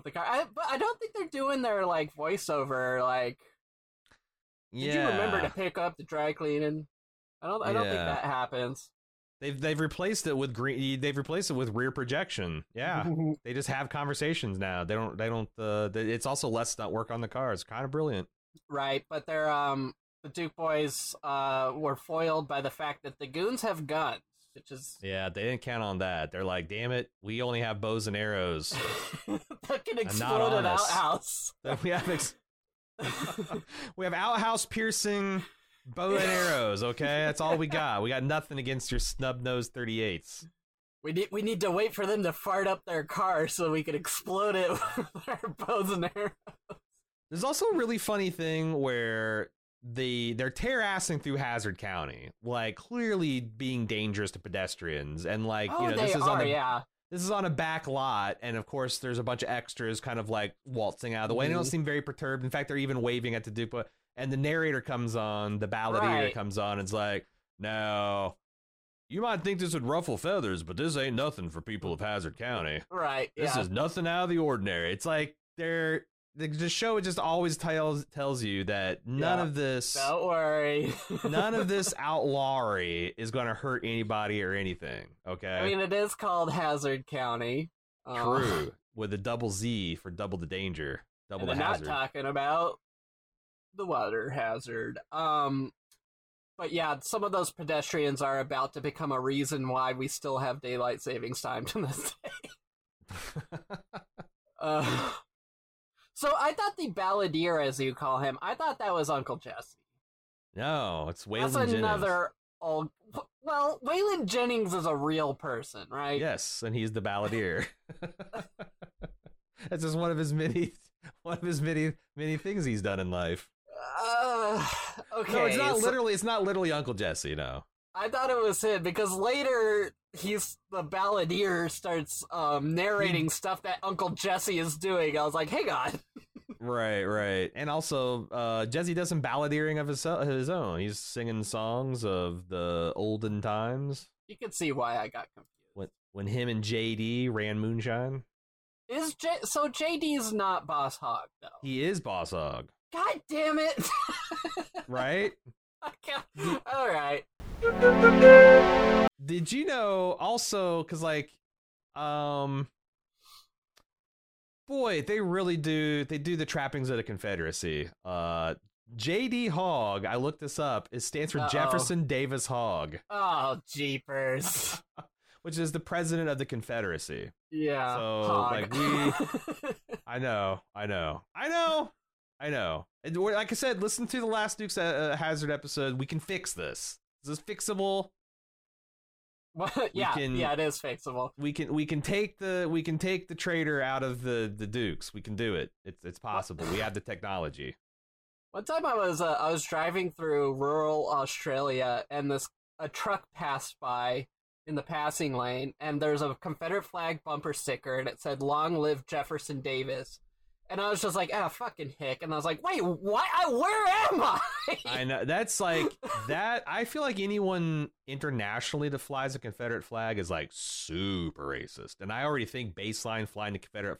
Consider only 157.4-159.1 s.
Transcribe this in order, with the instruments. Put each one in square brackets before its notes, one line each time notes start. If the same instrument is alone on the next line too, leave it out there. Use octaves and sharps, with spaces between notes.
[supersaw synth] F#3 A3 C4 [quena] A#4
[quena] B4
A#4
C5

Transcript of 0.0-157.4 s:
the car. I, but I don't think they're doing their like voiceover. Like, did you remember to pick up the dry cleaning? I don't. I don't think that happens. They've they've replaced it with green. They've replaced it with rear projection. Yeah, they just have conversations now. They don't. They don't. Uh, they, it's also less stunt work on the car. It's kind of brilliant. right, but they're um the Duke boys uh were foiled by the fact that the goons have guns, Yeah, they didn't count on that. They're like, damn it, we only have bows and arrows. that can explode an us. outhouse. That we have ex- we have outhouse piercing bow and arrows. Okay, that's all we got. We got nothing against your snub nosed thirty eights. We need we need to wait for them to fart up their car so we can explode it with our bows and arrows. There's also a really funny thing where the they're tear assing through Hazzard County, like clearly being dangerous to pedestrians, and like oh, you know this is are, on the yeah. this is on a back lot, and of course there's a bunch of extras kind of like waltzing out of the way. They don't Mhm. seem very perturbed. In fact, they're even waving at the Dupa, and the narrator comes on, the balladeer Right. comes on, and it's like, now. You might think this would ruffle feathers, but this ain't nothing for people of Hazzard County. Right. This yeah. is nothing out of the ordinary. It's like they're the, the show just always tells tells you that none Yeah. of this Don't worry. none of this outlawry is going to hurt anybody or anything. Okay, I mean, it is called Hazzard County. Uh, true with a double Z for double the danger, double the hazard. not talking about the water hazard. Um, but yeah, some of those pedestrians are about to become a reason why we still have daylight savings time to this day. Uh, so I thought the balladeer, as you call him, I thought that was Uncle Jesse. no, it's Waylon That's Jennings. another old. Well, Waylon Jennings is a real person, right? Yes, and he's the balladeer. That's just one of his many one of his many many things he's done in life. Uh, okay. no, it's not so- literally. It's not literally Uncle Jesse. No. I thought it was him because later he's the balladeer starts um, narrating stuff that Uncle Jesse is doing. I was like, "Hang on." Right, right, and also uh, Jesse does some balladeering of his his own. He's singing songs of the olden times You can see why I got confused. when when him and JD ran moonshine. Is J- so JD's not Boss Hogg though? He is Boss Hogg, God damn it! right? All right.